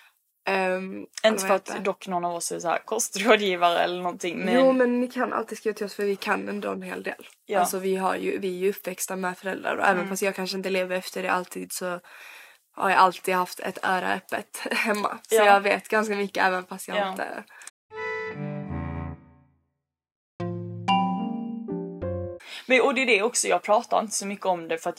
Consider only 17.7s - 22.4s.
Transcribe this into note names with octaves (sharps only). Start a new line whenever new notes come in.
A4 B4
D3 G3
E2 C#3
A2 F3
F#3 C4 G5 B5 F7
G#3 A#3 C#4
F3 D4 G4
F#2 F4 C5 C#5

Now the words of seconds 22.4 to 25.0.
men och det är det också, jag pratar inte så mycket om det för att